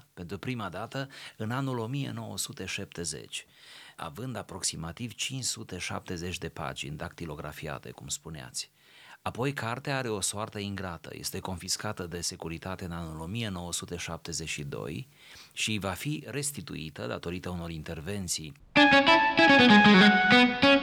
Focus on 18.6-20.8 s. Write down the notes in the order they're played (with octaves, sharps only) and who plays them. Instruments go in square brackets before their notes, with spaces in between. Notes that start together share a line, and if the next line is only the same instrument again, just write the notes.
[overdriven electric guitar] D4 [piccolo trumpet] G#5
[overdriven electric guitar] C#4
[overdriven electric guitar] E4 [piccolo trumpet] A5
[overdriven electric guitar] E4 [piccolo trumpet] G#5
[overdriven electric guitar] C#4
B3
[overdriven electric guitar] G#3 [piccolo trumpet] G#5
[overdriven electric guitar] G#3
F#3
[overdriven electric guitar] G#3 [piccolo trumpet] F#5
[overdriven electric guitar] B3
C#4